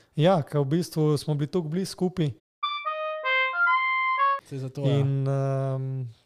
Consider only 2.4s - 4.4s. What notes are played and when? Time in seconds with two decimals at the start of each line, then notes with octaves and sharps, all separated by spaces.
2.63 D6
2.86 D#5
3.24 C5
3.54 F5
3.66 C6
4.18 C#5